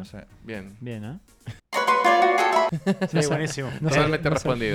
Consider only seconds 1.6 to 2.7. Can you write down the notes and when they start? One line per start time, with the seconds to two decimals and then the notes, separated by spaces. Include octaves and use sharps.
1.73 B4 C#5 A#5 C6
1.87 B4 C6 C#6
2.04 F4 C#5 D5
2.22 F#4
2.38 G#4 A4 G5
2.52 E5 B5